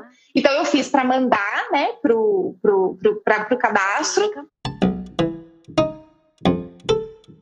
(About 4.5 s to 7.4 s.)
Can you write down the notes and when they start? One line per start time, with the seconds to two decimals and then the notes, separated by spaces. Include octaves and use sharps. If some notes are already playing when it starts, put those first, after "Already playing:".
4.65 A5
4.82 B1
5.19 E3
5.78 D#4
6.46 F2
6.89 A4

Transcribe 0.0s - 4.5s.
Ah. Então eu fiz para mandar, né, pro, pro, pro, pra, pro cadastro